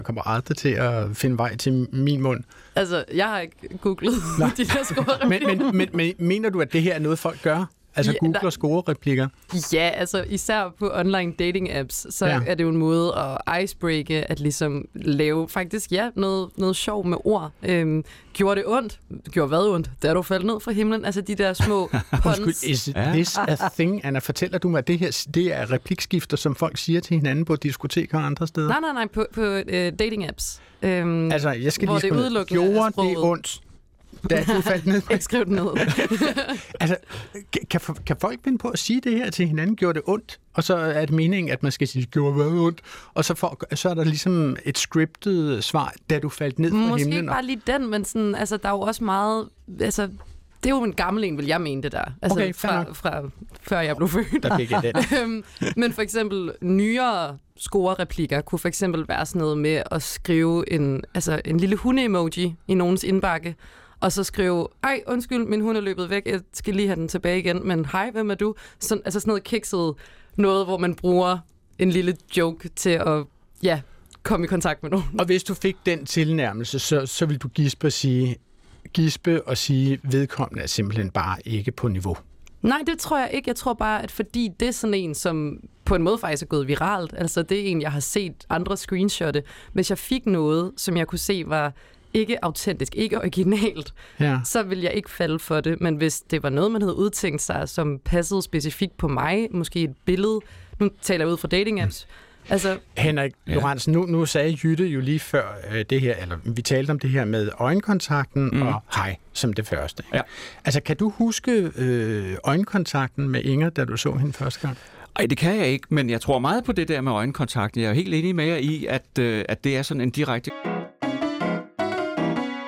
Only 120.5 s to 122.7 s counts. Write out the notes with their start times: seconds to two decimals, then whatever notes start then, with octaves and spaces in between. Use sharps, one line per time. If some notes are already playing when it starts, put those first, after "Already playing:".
Already playing: C#4 D#4
120.64 F3 G#3 B3
121.02 C3 C#4 D#4
121.21 D4 E4
121.40 F3 G#3 B3 D#4 F4
121.79 G#2 E4 F#4
121.92 F#4
121.98 D#4 F4
122.17 E3 G3 A#3 C#4 D#4
122.36 B3 C#4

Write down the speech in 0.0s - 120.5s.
kommer aldrig til at finde vej til min mund? Altså, jeg har ikke googlet de der scorereplikker. Men, men, men, men mener du, at det her er noget, folk gør? Altså Ja, googler der- scorereplikker? Ja, altså især på online dating apps, så Ja. er det jo en måde at icebreake, at ligesom lave faktisk, ja, noget, noget sjov med ord. Øhm, gjorde det ondt? Gjorde hvad ondt? Da du faldt ned fra himlen? Altså de der små puns. Undskyld, is Ja. this a thing? Anna, fortæller du mig, at det her det er replikskifter, som folk siger til hinanden på diskoteker og andre steder? Nej, nej, nej, på, på øh, dating apps. Øhm, Altså, jeg skal lige det udelukkende Gjorde det ondt, da du faldt ned? jeg skrev det ned. Altså, kan, kan folk finde på at sige det her til hinanden? Gjorde det ondt? Og så er det meningen, at man skal sige, gjorde hvad ondt? Og så, for, så er der ligesom et scriptet svar, da du faldt ned fra Måske himlen. ikke bare lige den, men sådan, altså, der er jo også meget... Altså, det er jo en gammel en, vil jeg mene det der. Altså, Okay, fra, fra, før jeg blev født. Der fik jeg den. Øhm, Men for eksempel nyere score-replikker kunne for eksempel være sådan noget med at skrive en, altså en lille hunde-emoji i nogens indbakke, og så skrive, ej, undskyld, min hund er løbet væk, jeg skal lige have den tilbage igen, men hej, hvem er du? Sådan, altså sådan noget kikset noget, hvor man bruger en lille joke til at, ja, komme i kontakt med nogen. Og hvis du fik den tilnærmelse, så, så vil du gispe og sige, gispe og sige, vedkommende er simpelthen bare ikke på niveau. Nej, det tror jeg ikke. Jeg tror bare, at fordi det er sådan en, som på en måde faktisk er gået viralt, altså det er en, jeg har set andre screenshotte, hvis jeg fik noget, som jeg kunne se var ikke autentisk, ikke originalt, Ja. så vil jeg ikke falde for det. Men hvis det var noget, man havde udtænkt sig, som passede specifikt på mig, måske et billede, nu taler jeg ud fra dating apps, altså Henrik Ja. Lorentzen, nu, nu sagde Jytte jo lige før øh, det her, eller vi talte om det her med øjenkontakten Mm. mm. og hej som det første. Ja. Altså, kan du huske øh, øjenkontakten med Inger, da du så hende første gang? Nej, det kan jeg ikke, men jeg tror meget på det der med øjenkontakt. Jeg er helt enig med jer i, at, øh, at det er sådan en direkte